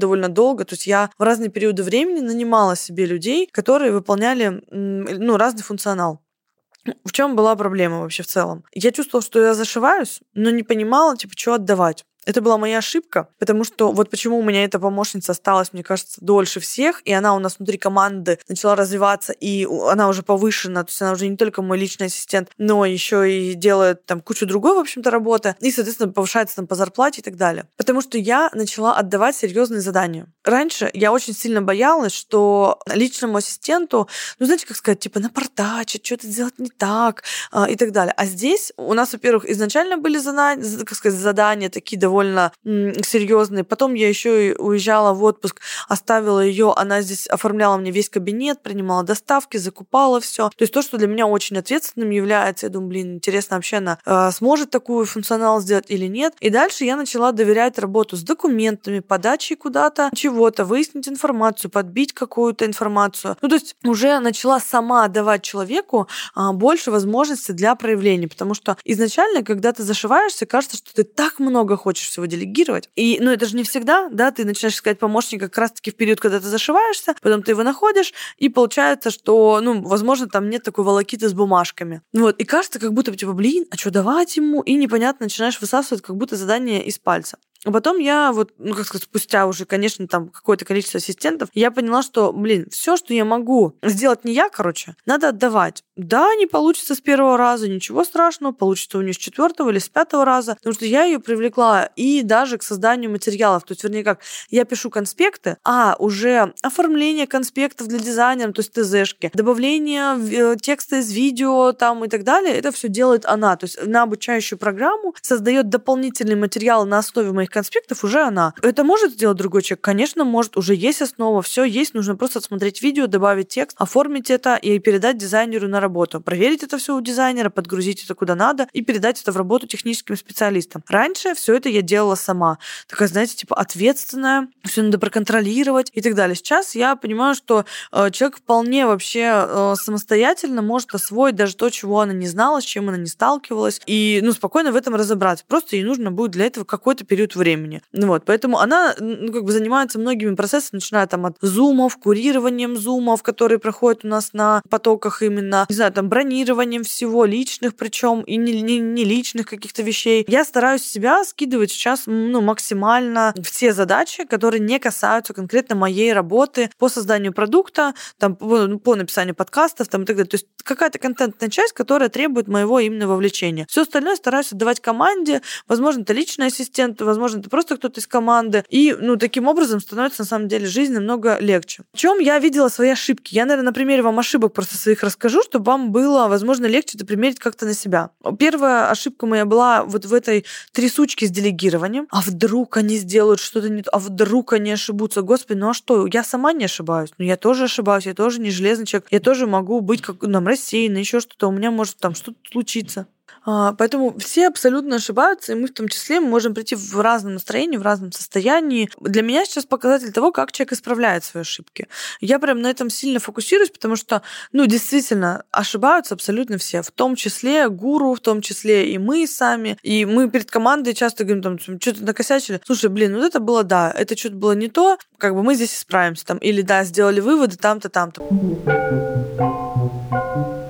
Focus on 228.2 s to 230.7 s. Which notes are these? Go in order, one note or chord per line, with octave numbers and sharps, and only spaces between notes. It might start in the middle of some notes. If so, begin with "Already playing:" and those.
Already playing: D4 A4 D5 A5
G3
F#3
E3
D3 D4 A4 C5 G5
C3
B2
C3 B4 F#5 A5 C6
B2
B2 C5 F#5 C6
D3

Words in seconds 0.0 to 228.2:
довольно долго. То есть я в разные периоды времени нанимала себе людей, которые выполняли ну, разный функционал. В чем была проблема вообще в целом? Я чувствовала, что я зашиваюсь, но не понимала, типа, что отдавать. Это была моя ошибка, потому что вот почему у меня эта помощница осталась, мне кажется, дольше всех, и она у нас внутри команды начала развиваться, и она уже повышена, то есть она уже не только мой личный ассистент, но еще и делает там кучу другой, в общем-то, работы, и, соответственно, повышается там по зарплате и так далее. Потому что я начала отдавать серьезные задания. Раньше я очень сильно боялась, что личному ассистенту, ну, знаете, как сказать, типа напортачить, что-то сделать не так а, и так далее. А здесь у нас, во-первых, изначально были задания, как сказать, задания такие довольно серьезные. Потом я еще и уезжала в отпуск, оставила ее, она здесь оформляла мне весь кабинет, принимала доставки, закупала все. То есть то, что для меня очень ответственным является, я думаю, блин, интересно, вообще она э, сможет такую функционал сделать или нет. И дальше я начала доверять работу с документами, подачей куда-то чего-то, выяснить информацию, подбить какую-то информацию. Ну, то есть уже начала сама давать человеку а, больше возможностей для проявления, потому что изначально, когда ты зашиваешься, кажется, что ты так много хочешь хочешь всего делегировать. И, ну, это же не всегда, да, ты начинаешь искать помощника как раз-таки в период, когда ты зашиваешься, потом ты его находишь, и получается, что, ну, возможно, там нет такой волокиты с бумажками. Вот, и кажется, как будто, типа, блин, а что давать ему? И непонятно, начинаешь высасывать как будто задание из пальца. А потом я вот, ну, как сказать, спустя уже, конечно, там какое-то количество ассистентов, я поняла, что, блин, все, что я могу сделать не я, короче, надо отдавать. Да, не получится с первого раза, ничего страшного, получится у нее с четвертого или с пятого раза, потому что я ее привлекла и даже к созданию материалов. То есть, вернее, как, я пишу конспекты, а уже оформление конспектов для дизайнера, то есть ТЗшки, добавление э, текста из видео там и так далее, это все делает она. То есть на обучающую программу создает дополнительный материал на основе моих конспектов уже она. Это может сделать другой человек? Конечно, может. Уже есть основа, все есть. Нужно просто отсмотреть видео, добавить текст, оформить это и передать дизайнеру на работу. Проверить это все у дизайнера, подгрузить это куда надо и передать это в работу техническим специалистам. Раньше все это я делала сама. Такая, знаете, типа ответственная, все надо проконтролировать и так далее. Сейчас я понимаю, что э, человек вполне вообще э, самостоятельно может освоить даже то, чего она не знала, с чем она не сталкивалась, и ну, спокойно в этом разобраться. Просто ей нужно будет для этого какой-то период времени. Ну вот, поэтому она ну, как бы занимается многими процессами, начиная там от зумов, курированием зумов, которые проходят у нас на потоках именно, не знаю, там бронированием всего, личных причем, и не, не, не личных каких-то вещей. Я стараюсь себя скидывать сейчас ну, максимально в те задачи, которые не касаются конкретно моей работы по созданию продукта, там, по, ну, по написанию подкастов там, и так далее. То есть какая-то контентная часть, которая требует моего именно вовлечения. Все остальное стараюсь отдавать команде, возможно, это личный ассистент, возможно, это просто кто-то из команды. И, ну, таким образом становится, на самом деле, жизнь намного легче. В чем я видела свои ошибки? Я, наверное, на примере вам ошибок просто своих расскажу, чтобы вам было, возможно, легче это примерить как-то на себя. Первая ошибка моя была вот в этой трясучке с делегированием. А вдруг они сделают что-то не то? А вдруг они ошибутся? Господи, ну а что? Я сама не ошибаюсь. Ну, я тоже ошибаюсь, я тоже не железный человек. Я тоже могу быть как нам рассеянный, еще что-то. У меня может там что-то случиться. А, поэтому все абсолютно ошибаются, и мы в том числе можем прийти в разном настроении, в разном состоянии. Для меня сейчас показатель того, как человек исправляет свои ошибки. Я прям на этом сильно фокусируюсь, потому что, ну, действительно, ошибаются абсолютно все, в том числе гуру, в том числе и мы сами. И мы перед командой часто говорим, там, что-то накосячили. Слушай, блин, вот это было да, это что-то было не то, как бы мы здесь исправимся. Там, или да, сделали выводы там-то, там-то.